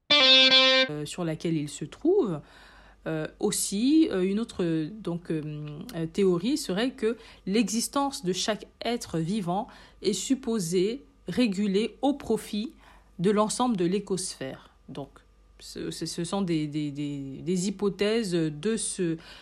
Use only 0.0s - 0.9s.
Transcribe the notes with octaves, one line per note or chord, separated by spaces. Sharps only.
D4
C4
C4